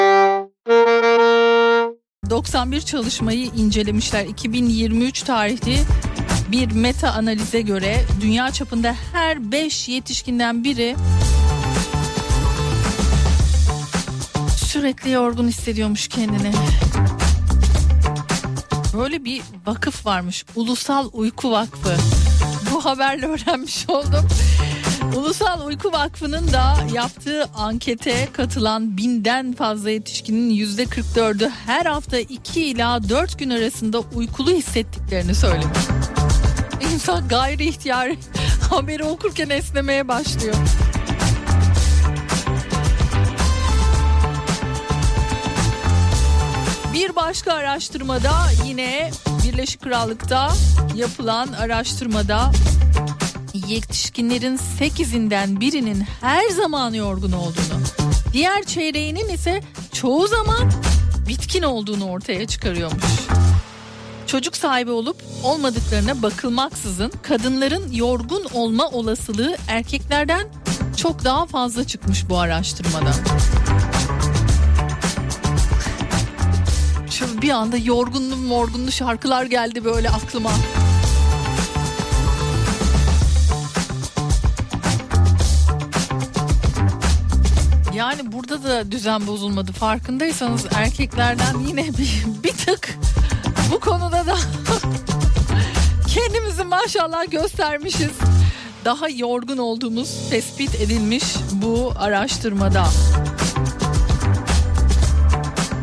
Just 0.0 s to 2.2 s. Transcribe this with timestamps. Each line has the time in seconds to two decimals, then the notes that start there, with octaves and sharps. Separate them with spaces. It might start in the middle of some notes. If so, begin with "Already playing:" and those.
Already playing: G3 G4
0.69 A#3 A#4
0.85 A#3 A#4
1.02 A#3 A#4
1.18 A#3 A#4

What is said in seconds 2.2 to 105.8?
91 çalışmayı incelemişler. 2023 tarihli bir meta analize göre dünya çapında her 5 yetişkinden biri sürekli yorgun hissediyormuş kendini. Böyle bir vakıf varmış. Ulusal Uyku Vakfı. Bu haberle öğrenmiş oldum. Ulusal Uyku Vakfı'nın da yaptığı ankete katılan binden fazla yetişkinin yüzde 44'ü her hafta 2 ila 4 gün arasında uykulu hissettiklerini söylemiş. İnsan gayri ihtiyari haberi okurken esnemeye başlıyor. Bir başka araştırmada yine Birleşik Krallık'ta yapılan araştırmada yetişkinlerin 8'inden birinin her zaman yorgun olduğunu, diğer çeyreğinin ise çoğu zaman bitkin olduğunu ortaya çıkarıyormuş. Çocuk sahibi olup olmadıklarına bakılmaksızın kadınların yorgun olma olasılığı erkeklerden çok daha fazla çıkmış bu araştırmada. Bir anda yorgunlu morgunlu şarkılar geldi böyle aklıma. Yani burada da düzen bozulmadı farkındaysanız erkeklerden yine bir, bir tık bu konuda da kendimizi maşallah göstermişiz. Daha yorgun olduğumuz tespit edilmiş bu araştırmada.